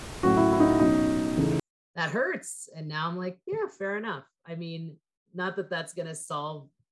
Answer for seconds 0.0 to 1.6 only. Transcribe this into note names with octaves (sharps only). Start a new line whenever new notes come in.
A2 F#3 C#4 F#4
E4
E4
D#4
B2 F#3 C#4 D#4
C#3 E3 A3 C#4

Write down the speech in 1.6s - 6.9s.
that hurts. And now I'm like, yeah, fair enough. I mean, not that that's going to solve